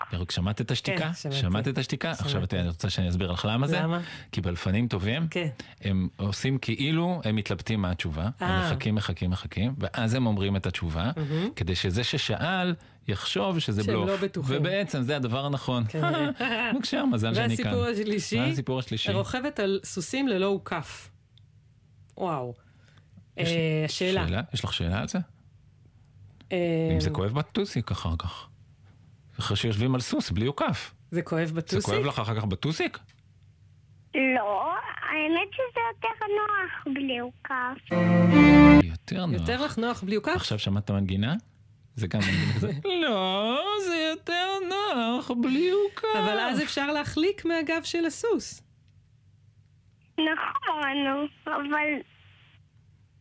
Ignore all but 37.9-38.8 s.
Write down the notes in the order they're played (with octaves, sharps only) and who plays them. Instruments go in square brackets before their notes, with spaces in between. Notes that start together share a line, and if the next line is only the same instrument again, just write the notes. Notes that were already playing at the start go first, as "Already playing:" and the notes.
Already playing: [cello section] A2 F3
D2 D3 F3 D4